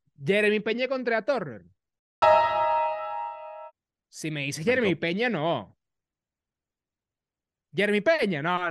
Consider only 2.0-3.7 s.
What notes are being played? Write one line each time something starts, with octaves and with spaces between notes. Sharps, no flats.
D#5 E5 G#5 A#5 E6